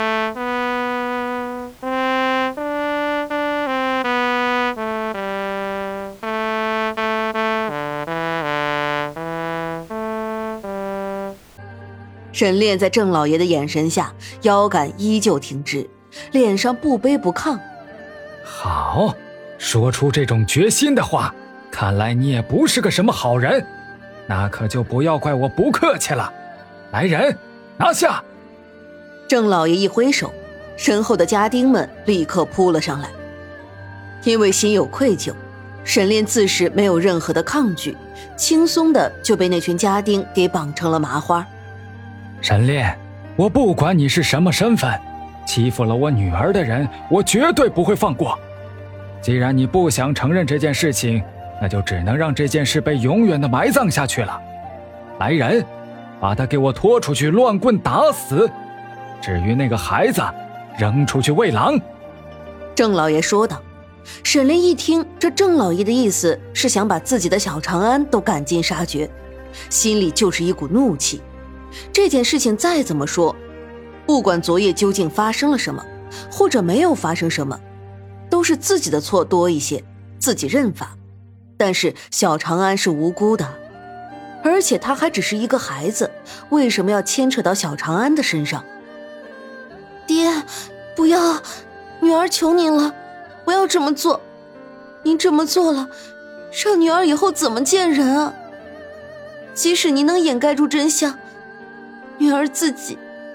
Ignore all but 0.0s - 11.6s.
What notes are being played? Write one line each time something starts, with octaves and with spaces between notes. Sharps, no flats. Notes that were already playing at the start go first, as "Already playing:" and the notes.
Already playing: A3
B3
C4
D4
D4
C4
B3
A3
G3
A3
A3
A3
D3
E3
D3
E3
A3
G3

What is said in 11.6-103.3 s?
沈炼在郑老爷的眼神下，腰杆依旧挺直，脸上不卑不亢。好，说出这种决心的话，看来你也不是个什么好人。那可就不要怪我不客气了。来人，拿下！郑老爷一挥手，身后的家丁们立刻扑了上来。因为心有愧疚，沈炼自是没有任何的抗拒，轻松的就被那群家丁给绑成了麻花。沈炼，我不管你是什么身份，欺负了我女儿的人，我绝对不会放过。既然你不想承认这件事情，那就只能让这件事被永远的埋葬下去了。来人，把他给我拖出去，乱棍打死。至于那个孩子，扔出去喂狼。郑老爷说道。沈林一听，这郑老爷的意思是想把自己的小长安都赶尽杀绝，心里就是一股怒气。这件事情再怎么说，不管昨夜究竟发生了什么，或者没有发生什么，都是自己的错多一些，自己认罚。但是小长安是无辜的，而且他还只是一个孩子，为什么要牵扯到小长安的身上？爹，不要，女儿求您了，不要这么做。您这么做了，让女儿以后怎么见人啊？即使您能掩盖住真相，女儿自己